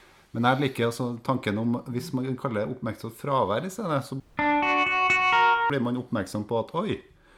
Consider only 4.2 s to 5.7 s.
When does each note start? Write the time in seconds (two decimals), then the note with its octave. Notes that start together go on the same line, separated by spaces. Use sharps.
4.39 D4
4.62 F#4
4.86 F#4
5.10 F#4
5.32 A#4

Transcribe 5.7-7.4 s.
blir man oppmerksom på at oi,